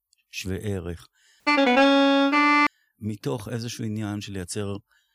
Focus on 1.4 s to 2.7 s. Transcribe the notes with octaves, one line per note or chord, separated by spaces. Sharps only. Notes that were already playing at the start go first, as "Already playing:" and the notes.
D4
C#4
B3
C#4
D4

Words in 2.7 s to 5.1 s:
מתוך איזשהו עניין של לייצר